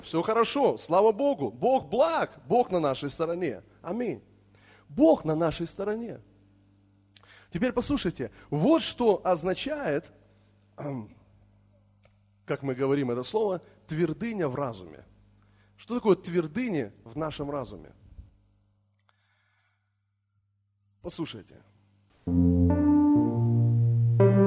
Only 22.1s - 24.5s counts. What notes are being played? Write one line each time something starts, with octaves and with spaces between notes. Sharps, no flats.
F2
D4
A#2
G3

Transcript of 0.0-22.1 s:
все хорошо, слава Богу, Бог благ, Бог на нашей стороне. Аминь. Бог на нашей стороне. Теперь послушайте, вот что означает, как мы говорим это слово, твердыня в разуме. Что такое твердыня в нашем разуме? Послушайте,